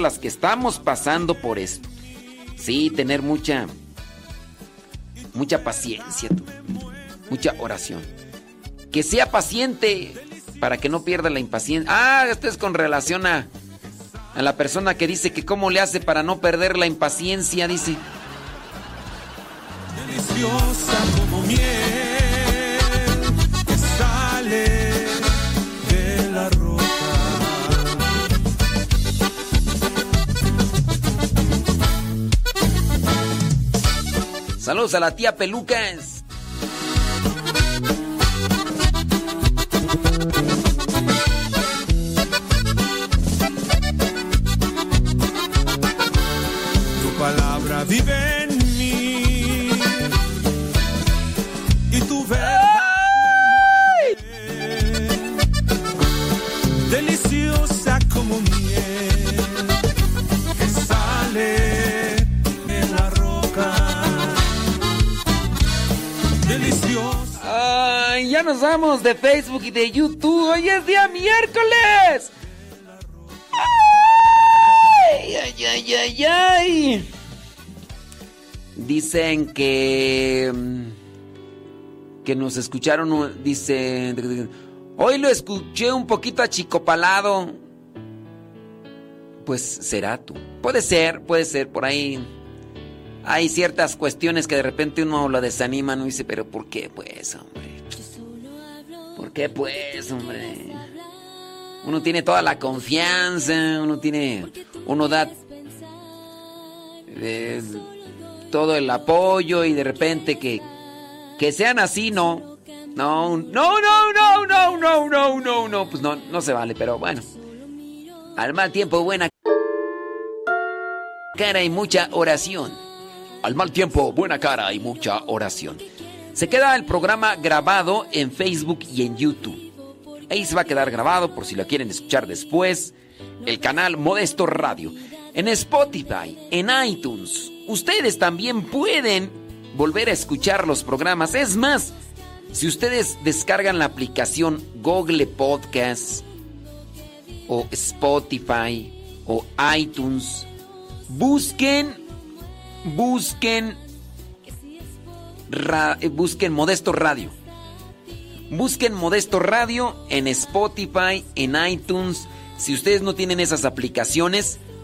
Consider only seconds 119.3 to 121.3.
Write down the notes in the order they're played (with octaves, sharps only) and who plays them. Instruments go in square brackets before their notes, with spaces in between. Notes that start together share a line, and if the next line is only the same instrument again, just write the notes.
[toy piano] E4 G#4 D5 [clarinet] F4 [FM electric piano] A4
[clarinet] F#4 [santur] F5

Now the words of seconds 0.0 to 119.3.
las que estamos pasando por esto. Sí, tener mucha mucha paciencia, tú. mucha oración. Que sea paciente para que no pierda la impaciencia. Ah, esto es con relación a a la persona que dice que cómo le hace para no perder la impaciencia, dice. Deliciosa como miel que sale de la roca. Saludos a la tía Pelucas. Tu palabra vive nos vamos de Facebook y de YouTube. Hoy es día miércoles. Ay, ay, ay, ay, ay. Dicen que... mm, que nos escucharon, dice, hoy lo escuché un poquito achicopalado. Pues será tú. Puede ser, puede ser, por ahí. Hay ciertas cuestiones que de repente uno lo desanima, no dice, pero ¿por qué pues, hombre? ¿Por qué pues, hombre? Uno tiene toda la confianza, uno tiene, uno da eh, todo el apoyo y de repente que, que sean así, no. No, no, no, no, no, no, no, no, no, pues no, no se vale, pero bueno. Al mal tiempo, buena